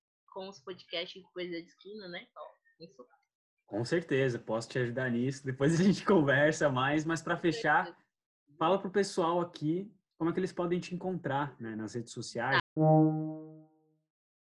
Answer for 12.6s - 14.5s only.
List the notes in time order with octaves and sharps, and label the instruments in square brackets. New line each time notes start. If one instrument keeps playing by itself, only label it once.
[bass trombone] D#3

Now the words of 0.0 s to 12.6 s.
com os podcasts de Coisa de Esquina, né? Isso. Com certeza, posso te ajudar nisso. Depois a gente conversa mais, mas para fechar, fala pro pessoal aqui como é que eles podem te encontrar né, nas redes sociais,